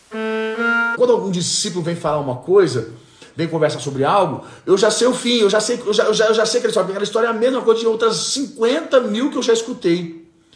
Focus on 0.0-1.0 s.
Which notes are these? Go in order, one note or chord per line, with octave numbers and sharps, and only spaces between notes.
A3
A#3 A#4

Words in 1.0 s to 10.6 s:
Quando algum discípulo vem falar uma coisa, vem conversar sobre algo, eu já sei o fim, eu já sei, eu já, eu já, eu já sei aquela história. Aquela história é a mesma coisa de outras 50 mil que eu já escutei.